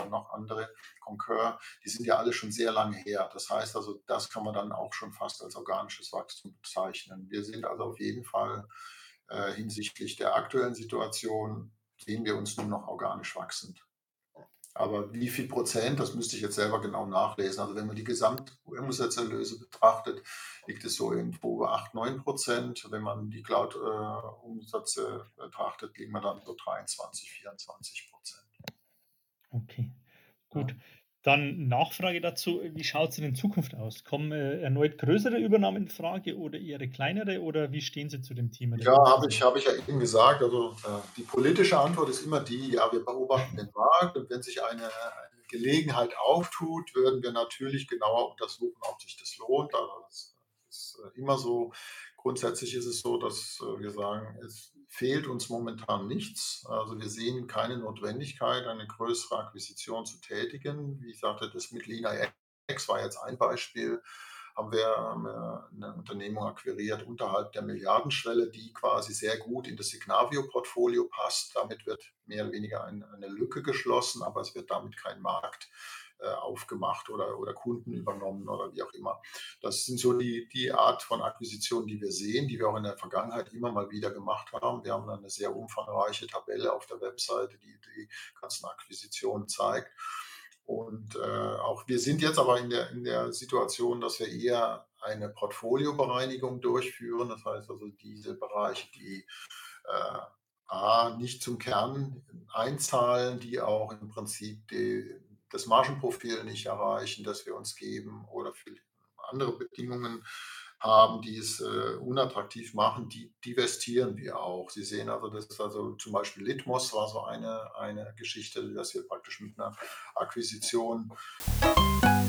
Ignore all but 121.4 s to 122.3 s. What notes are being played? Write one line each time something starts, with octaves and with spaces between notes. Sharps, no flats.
D1
C#4 E4 D#5
C#2 G3 C6
G2 G3 B3 F#5 G#5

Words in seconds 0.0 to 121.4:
noch andere, Concur, die sind ja alle schon sehr lange her. Das heißt also, das kann man dann auch schon fast als organisches Wachstum bezeichnen. Wir sind also auf jeden Fall äh, hinsichtlich der aktuellen Situation, sehen wir uns nur noch organisch wachsend. Aber wie viel Prozent, das müsste ich jetzt selber genau nachlesen. Also wenn man die Gesamtumsatzerlöse betrachtet, liegt es so irgendwo bei 8, 9 Prozent. Wenn man die Cloud-Umsätze betrachtet, liegen wir dann so 23, 24 Prozent. Okay, gut. Ja. Dann Nachfrage dazu, wie schaut es in Zukunft aus? Kommen äh, erneut größere Übernahmen in Frage oder eher kleinere oder wie stehen Sie zu dem Thema? Ja, habe ich, hab ich ja eben gesagt. Also äh, die politische Antwort ist immer die, ja, wir beobachten den Markt und wenn sich eine, eine Gelegenheit auftut, würden wir natürlich genauer untersuchen, ob sich das lohnt. Also das ist äh, immer so. Grundsätzlich ist es so, dass äh, wir sagen, es fehlt uns momentan nichts. Also wir sehen keine Notwendigkeit, eine größere Akquisition zu tätigen. Wie ich sagte, das mit Lina X war jetzt ein Beispiel. Haben wir eine Unternehmung akquiriert unterhalb der Milliardenschwelle, die quasi sehr gut in das Signavio-Portfolio passt. Damit wird mehr oder weniger eine Lücke geschlossen, aber es wird damit kein Markt äh, aufgemacht oder, oder Kunden übernommen oder wie auch immer. Das sind so die, die Art von Akquisitionen, die wir sehen, die wir auch in der Vergangenheit immer mal wieder gemacht haben. Wir haben eine sehr umfangreiche Tabelle auf der Webseite, die die ganzen Akquisitionen zeigt. Und äh, auch wir sind jetzt aber in der, in der Situation, dass wir eher eine Portfoliobereinigung durchführen. Das heißt also diese Bereiche, die äh, A, nicht zum Kern einzahlen, die auch im Prinzip die, das Margenprofil nicht erreichen, das wir uns geben oder andere Bedingungen haben, die es äh, unattraktiv machen, die divestieren wir auch. Sie sehen also, das ist also zum Beispiel Litmos war so eine, eine Geschichte, dass wir praktisch mit einer Akquisition